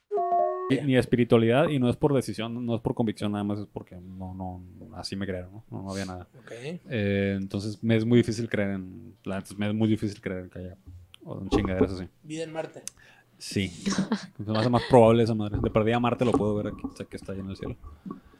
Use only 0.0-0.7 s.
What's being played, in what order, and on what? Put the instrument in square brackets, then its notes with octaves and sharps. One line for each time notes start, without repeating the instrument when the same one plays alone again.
[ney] G#4
[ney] F#4 [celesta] F5
[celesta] F5
D#5